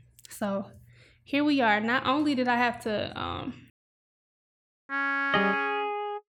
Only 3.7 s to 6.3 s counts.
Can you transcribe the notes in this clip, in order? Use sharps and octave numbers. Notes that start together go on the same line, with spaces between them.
C#4
G3 G#4 D#5
G#4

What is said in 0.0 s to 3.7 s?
So here we are. Not only did I have to um,